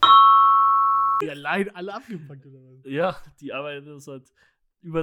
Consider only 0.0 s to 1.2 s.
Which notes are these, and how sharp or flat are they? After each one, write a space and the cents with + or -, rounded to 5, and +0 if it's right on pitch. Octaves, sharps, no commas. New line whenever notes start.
C#6 -5 E6 +0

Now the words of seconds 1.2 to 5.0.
die allein alle abgepackt oder was? ja, die arbeitet seit über